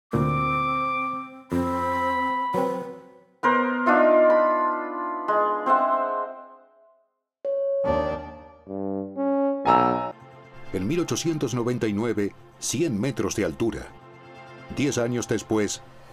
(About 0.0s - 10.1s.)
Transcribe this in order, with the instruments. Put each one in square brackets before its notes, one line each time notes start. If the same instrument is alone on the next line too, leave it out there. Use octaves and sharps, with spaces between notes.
[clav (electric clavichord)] D2 A#2 [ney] C4 [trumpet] D6
[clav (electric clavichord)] F2 [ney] C4 [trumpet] B5
[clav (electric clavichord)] F#3 C4 [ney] B4
[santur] B3 A#4 C5
D4 D#4 F4 E5
B5
G#3
C4 C5 E5 F#5
[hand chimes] C#5
[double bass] D#2 D4
[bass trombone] G2
C#4
[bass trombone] B1 [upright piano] G#5 A#5 E6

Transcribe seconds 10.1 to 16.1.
En 1899 100 metros de altura. Diez años después,